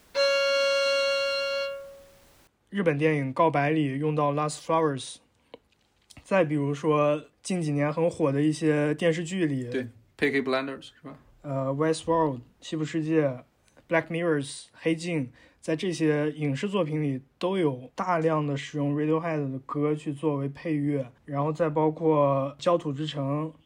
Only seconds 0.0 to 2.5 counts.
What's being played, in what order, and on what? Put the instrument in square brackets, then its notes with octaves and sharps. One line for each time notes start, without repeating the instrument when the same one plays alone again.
[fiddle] C#5 F6